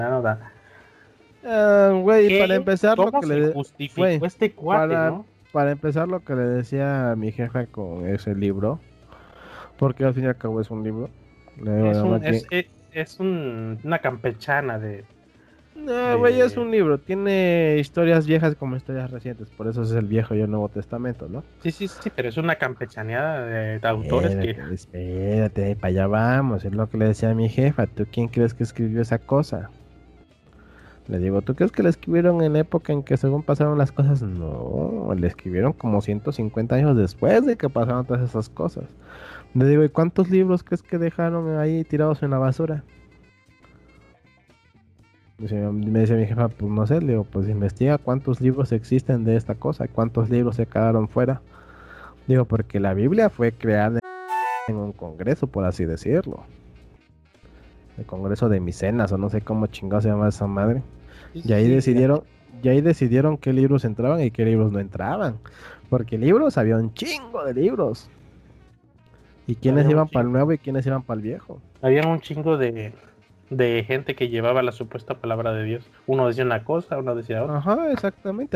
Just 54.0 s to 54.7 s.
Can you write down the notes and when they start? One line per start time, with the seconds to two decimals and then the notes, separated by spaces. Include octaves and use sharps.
54.03 F#4
54.29 A5
54.42 B4 F#5